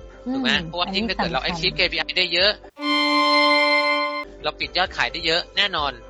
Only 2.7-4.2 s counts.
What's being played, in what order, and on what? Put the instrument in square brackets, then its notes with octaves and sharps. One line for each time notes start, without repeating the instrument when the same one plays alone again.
[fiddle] D4 C6